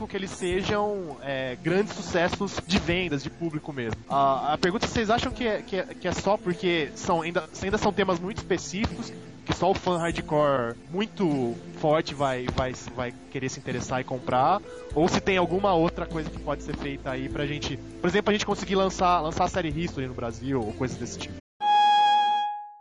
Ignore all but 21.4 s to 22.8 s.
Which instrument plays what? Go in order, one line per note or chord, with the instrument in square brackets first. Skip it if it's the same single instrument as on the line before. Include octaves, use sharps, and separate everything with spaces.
[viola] G#5